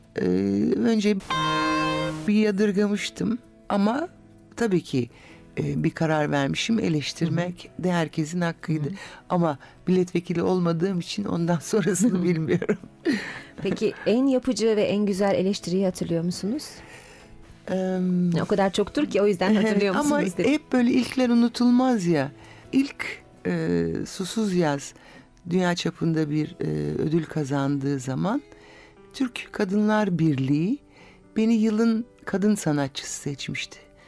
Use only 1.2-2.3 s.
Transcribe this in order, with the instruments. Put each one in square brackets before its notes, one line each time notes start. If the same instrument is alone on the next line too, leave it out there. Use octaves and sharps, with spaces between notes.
[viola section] D#3 [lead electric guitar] C5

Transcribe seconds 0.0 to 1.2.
E, önce